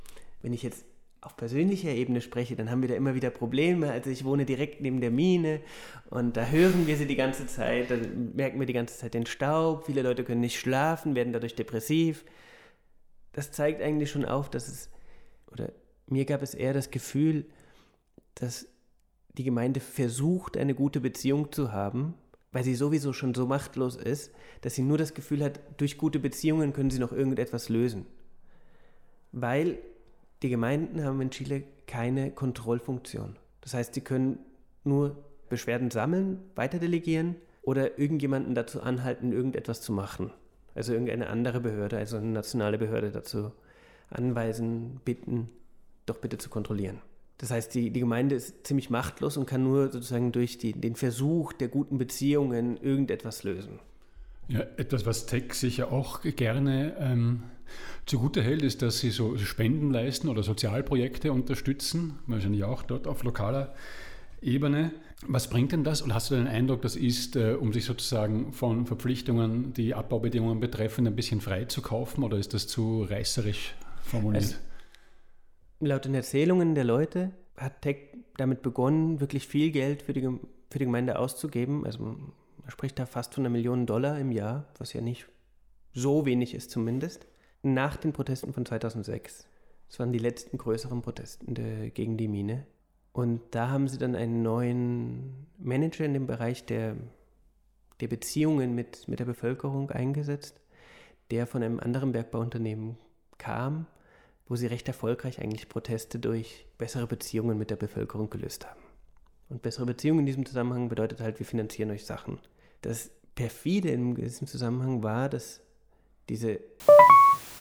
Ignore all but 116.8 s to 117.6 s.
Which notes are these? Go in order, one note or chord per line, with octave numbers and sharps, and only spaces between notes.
D5
B5
C#6